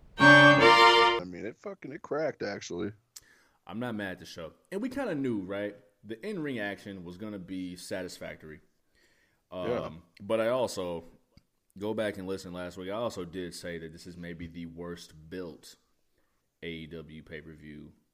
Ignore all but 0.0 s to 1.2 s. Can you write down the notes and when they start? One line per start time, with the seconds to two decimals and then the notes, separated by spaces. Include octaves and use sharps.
0.18 C#3 D4 G5 A#5 C#6
0.59 F4 A#4 D5 C6 D6